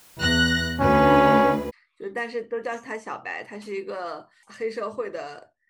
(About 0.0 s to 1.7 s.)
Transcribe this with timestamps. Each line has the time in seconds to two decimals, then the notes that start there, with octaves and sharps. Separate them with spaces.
0.20 E2 F#6 A#6
0.80 D2 C#4 B4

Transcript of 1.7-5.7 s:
就但是都叫他小白，他是一个黑社会的。